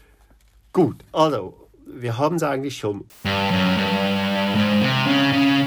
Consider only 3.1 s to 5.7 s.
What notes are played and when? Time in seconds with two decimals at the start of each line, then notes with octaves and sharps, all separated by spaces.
3.25 G2
3.51 F#2
3.77 G2
4.55 G#2
4.82 C3
5.07 C#3
5.33 C#3